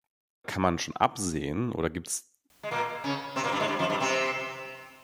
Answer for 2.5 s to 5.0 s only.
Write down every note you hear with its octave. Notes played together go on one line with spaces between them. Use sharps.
G#3
A#2 A#3
C#3 C#4
C3 C4
A#2 A#3
G2 G3
G#2 G#3
G2 G3
F2 F3
G2 G3
C3 C4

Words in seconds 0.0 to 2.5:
kann man schon absehen oder gibt es